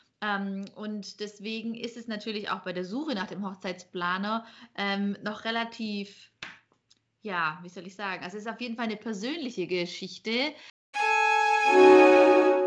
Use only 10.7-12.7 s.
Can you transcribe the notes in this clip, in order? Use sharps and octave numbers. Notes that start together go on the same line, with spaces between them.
A4 G#5
C#4 D#4 F#4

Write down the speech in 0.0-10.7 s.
Ähm, und deswegen ist es natürlich auch bei der Suche nach dem Hochzeitsplaner ähm, noch relativ ja, wie soll ich sagen? Also es ist auf jeden Fall eine persönliche Geschichte,